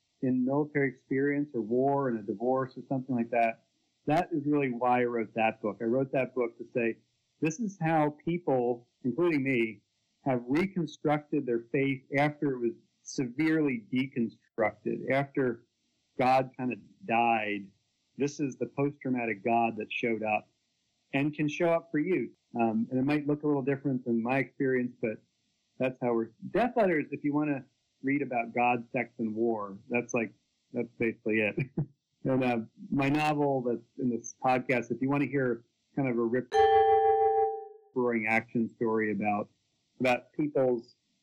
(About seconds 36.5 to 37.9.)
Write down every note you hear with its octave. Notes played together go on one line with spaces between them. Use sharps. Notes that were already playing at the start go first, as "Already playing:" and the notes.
G#4 A4 G5